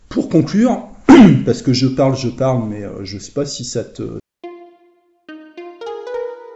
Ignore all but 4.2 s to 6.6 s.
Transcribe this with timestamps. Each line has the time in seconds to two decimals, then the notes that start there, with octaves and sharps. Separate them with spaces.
4.44 F4
5.28 D#4
5.57 F4
5.81 A#4
5.86 G#4
6.07 B4
6.14 A#4